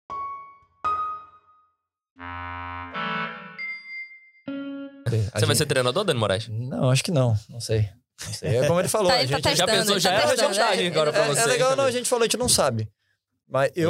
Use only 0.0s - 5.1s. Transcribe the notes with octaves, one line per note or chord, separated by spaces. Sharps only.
C#6
D#6
F2
E3 F#3 G3 A3 A4
C7
C#4